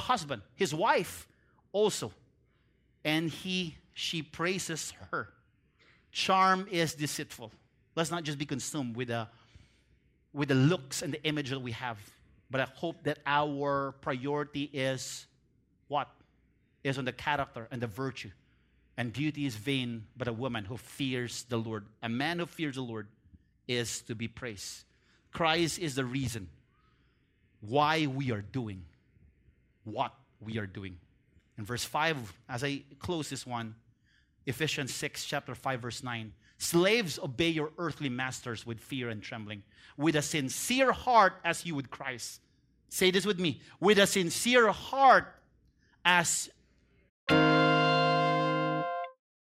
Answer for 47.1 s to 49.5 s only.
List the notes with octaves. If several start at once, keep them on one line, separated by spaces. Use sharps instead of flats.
D#3 C4 D#4 C5 F5